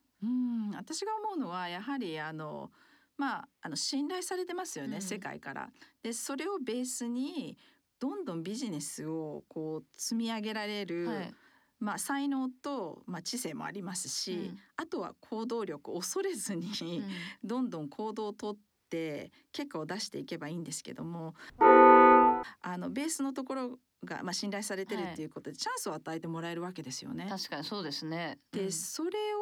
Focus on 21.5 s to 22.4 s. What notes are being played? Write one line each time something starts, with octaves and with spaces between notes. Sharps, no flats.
B3 E4 G4 A4 C5